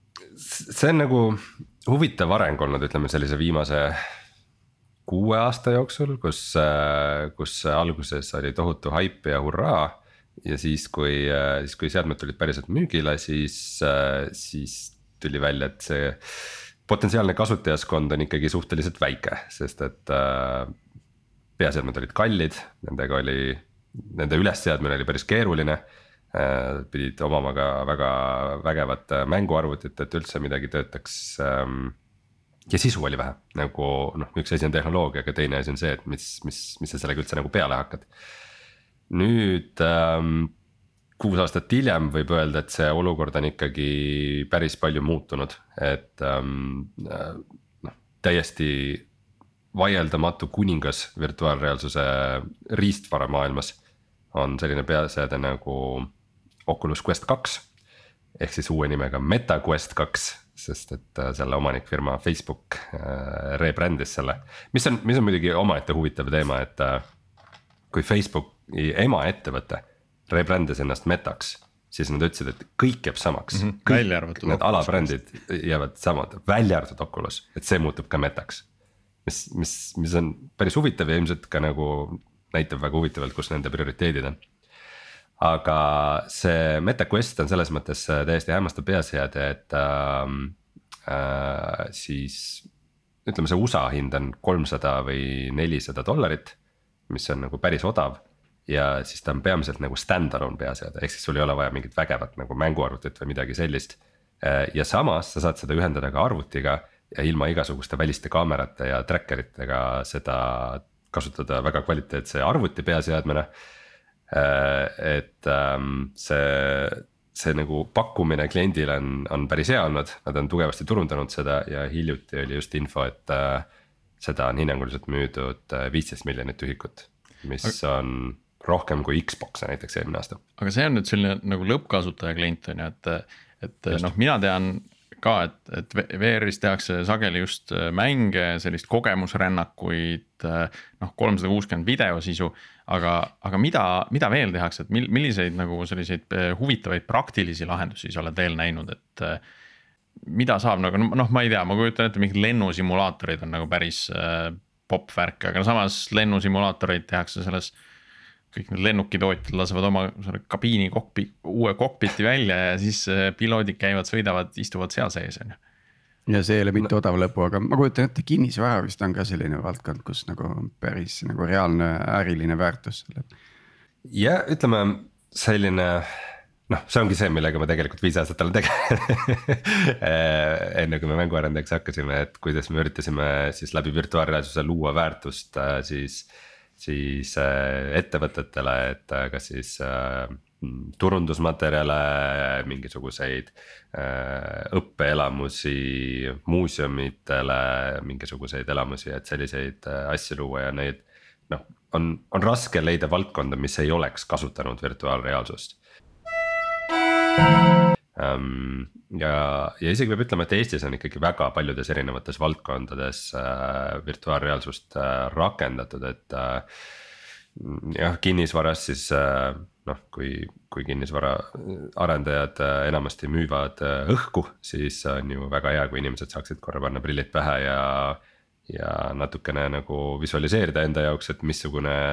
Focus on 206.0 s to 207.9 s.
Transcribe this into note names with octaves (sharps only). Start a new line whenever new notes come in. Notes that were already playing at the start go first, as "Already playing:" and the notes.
E5
E4 F#5 E6
D#3 F3 A3 C5 A#5